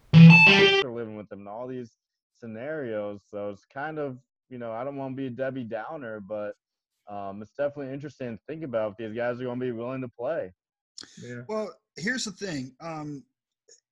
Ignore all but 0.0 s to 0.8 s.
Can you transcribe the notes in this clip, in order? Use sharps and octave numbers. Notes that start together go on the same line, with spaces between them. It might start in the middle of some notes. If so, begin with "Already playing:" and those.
E3
A5
G3
G4